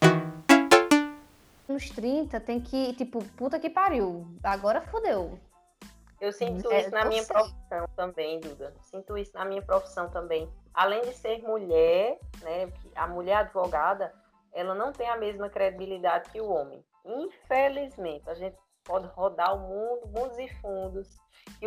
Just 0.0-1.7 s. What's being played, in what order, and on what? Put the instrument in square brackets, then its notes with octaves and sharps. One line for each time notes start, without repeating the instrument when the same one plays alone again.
[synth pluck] D#3 E3 F#4
C#4 E4 E5 F5
F4 A4 C#5 G5 E6 F6
D4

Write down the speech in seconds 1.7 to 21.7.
nos 30, tem que, tipo, puta que pariu, agora fodeu. Eu sinto é, isso na minha profissão também, Duda. Sinto isso na minha profissão também. Além de ser mulher, né, a mulher advogada, ela não tem a mesma credibilidade que o homem. Infelizmente, a gente pode rodar o mundo, mundos e fundos, e